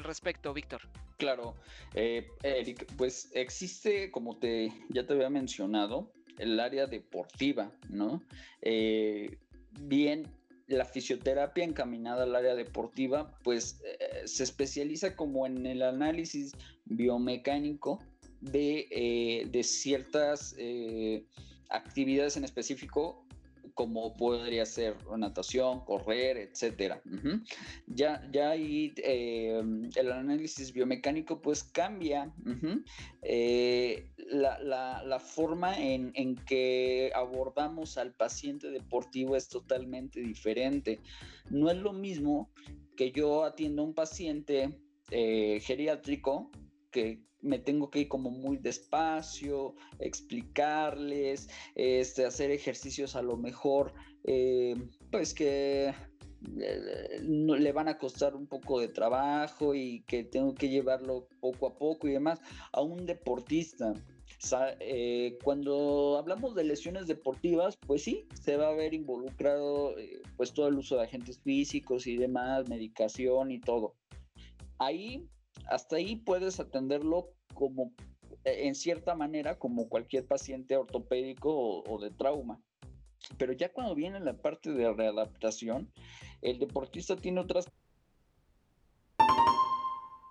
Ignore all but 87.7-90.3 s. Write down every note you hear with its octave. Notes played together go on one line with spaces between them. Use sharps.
A5
C6
A#5
C6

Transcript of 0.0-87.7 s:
respecto, Víctor? Claro, eh, Eric, pues existe, como te ya te había mencionado, el área deportiva, ¿no? Eh, bien, la fisioterapia encaminada al área deportiva, pues eh, se especializa como en el análisis biomecánico de, eh, de ciertas actividades en específico como podría ser natación, correr, etcétera. Ya, ya ahí eh, el análisis biomecánico pues cambia eh, la, forma en, en, que abordamos al paciente deportivo es totalmente diferente. No es lo mismo que yo atienda a un paciente eh, geriátrico que me tengo que ir como muy despacio, explicarles, este, hacer ejercicios a lo mejor, eh, pues que eh, le van a costar un poco de trabajo y que tengo que llevarlo poco a poco y demás, a un deportista. Eh, cuando hablamos de lesiones deportivas, pues sí, se va a ver involucrado pues todo el uso de agentes físicos y demás, medicación y todo. Ahí hasta ahí puedes atenderlo como, eh, en cierta manera, como cualquier paciente ortopédico o, de trauma. Pero ya cuando viene la parte de readaptación, el deportista tiene otras